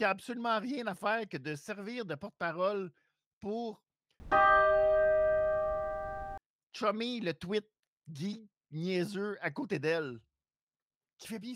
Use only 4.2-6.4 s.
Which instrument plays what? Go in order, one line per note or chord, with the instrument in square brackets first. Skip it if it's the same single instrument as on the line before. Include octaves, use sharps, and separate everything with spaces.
[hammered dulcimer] G4 D#5